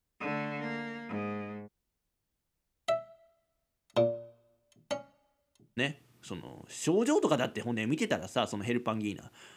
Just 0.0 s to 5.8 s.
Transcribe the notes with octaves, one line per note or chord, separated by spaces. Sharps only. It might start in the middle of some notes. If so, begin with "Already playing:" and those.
D3 A3
A#3
G#2
E5
A#2
C#4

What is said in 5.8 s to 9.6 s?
ね？その症状とかだってほんで見てたらさそのヘルパンギーナ。